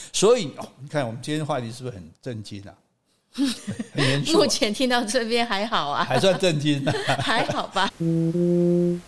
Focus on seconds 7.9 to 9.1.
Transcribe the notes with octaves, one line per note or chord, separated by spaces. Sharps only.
E3
F3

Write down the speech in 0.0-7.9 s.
所以哦，你看我们今天的话题是不是很震惊啊？很严肃。目前听到这边还好啊，还算震惊，还好吧？